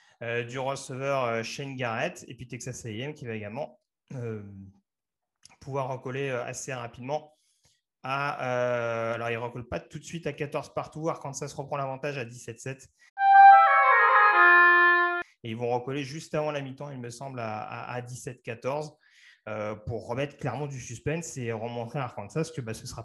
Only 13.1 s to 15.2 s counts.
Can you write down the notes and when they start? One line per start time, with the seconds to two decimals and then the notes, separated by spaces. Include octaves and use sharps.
13.19 G5
13.34 G5
13.52 E5
13.67 C#5
13.83 C5
13.91 A#4
13.99 G#4
14.09 C5
14.16 G#4
14.33 F4